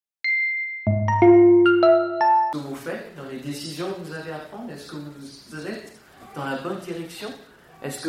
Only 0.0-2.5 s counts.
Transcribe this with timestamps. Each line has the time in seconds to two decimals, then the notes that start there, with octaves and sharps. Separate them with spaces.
0.24 C7
0.87 G#2
1.08 A#5
1.22 F4
1.66 F6
1.83 E5
2.21 A5